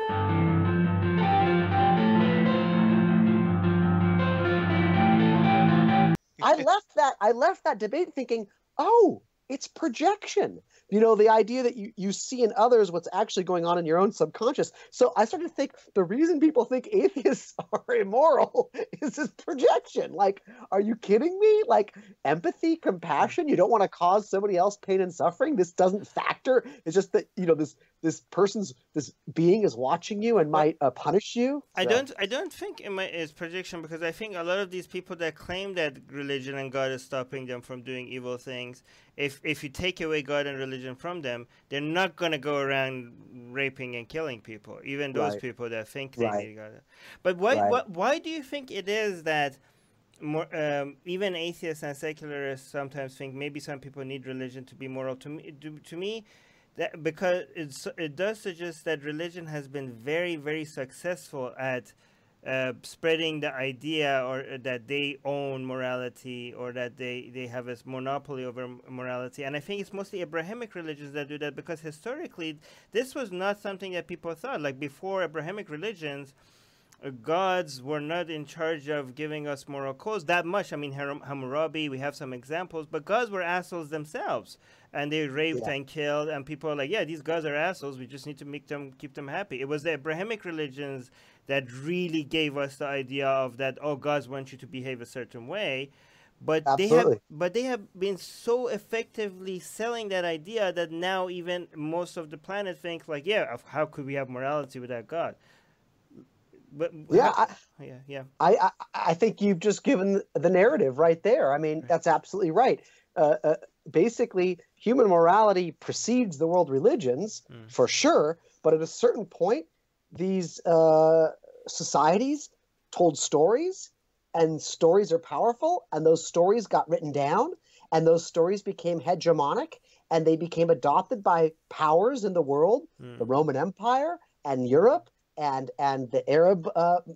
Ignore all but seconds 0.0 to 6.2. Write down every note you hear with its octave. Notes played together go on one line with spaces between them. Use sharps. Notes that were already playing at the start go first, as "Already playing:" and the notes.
Already playing: A4
G2
E3
G2
F3
G2
F3
A4
G2 G4
F3
F4
G2
G4
F3
A2 A4
F3
B4
A2
C5
F3
A2
F3
A2
F3
G2
F3
G2
F3
G2 C5
F3
F4
G2
E4
F3
A2 G4
E3
A4
A2 F4
G4
E3
A2 F4
E3 G4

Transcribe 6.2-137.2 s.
I left that I left that debate thinking, oh, it's projection. You know the idea that you, you see in others what's actually going on in your own subconscious. So i started to think the reason people think atheists are immoral is this projection. Like are you kidding me? Like empathy compassion you don't want to cause somebody else pain and suffering? This doesn't factor. It's just that you know this this person's this being is watching you and might uh, punish you. So. i don't i don't think it might, it's projection because i think a lot of these people that claim that religion and god is stopping them from doing evil things if if you take away god and religion from them they're not going to go around raping and killing people even those right. people that think they right. need god but why, right. why why do you think it is that more um, even atheists and secularists sometimes think maybe some people need religion to be moral to me to, to me that because it's, it does suggest that religion has been very, very successful at uh, spreading the idea or uh, that they own morality or that they, they have a monopoly over morality. And I think it's mostly Abrahamic religions that do that because historically this was not something that people thought. Like before Abrahamic religions, gods were not in charge of giving us moral codes that much. I mean, Hammurabi, we have some examples, but gods were assholes themselves, and they raped yeah. and killed, and people are like, yeah, these gods are assholes. We just need to make them keep them happy. It was the Abrahamic religions that really gave us the idea of that. Oh, gods want you to behave a certain way. But Absolutely. they have, but they have been so effectively selling that idea that now even most of the planet thinks like, yeah, how could we have morality without God? But yeah, I, yeah, yeah. I, I, I think you've just given the narrative right there. I mean, right. that's absolutely right. Uh, uh, basically, human morality precedes the world religions mm. for sure. But at a certain point, these uh, societies told stories, and stories are powerful, and those stories got written down, and those stories became hegemonic, and they became adopted by powers in the world, mm. the Roman Empire and Europe and and the Arab uh,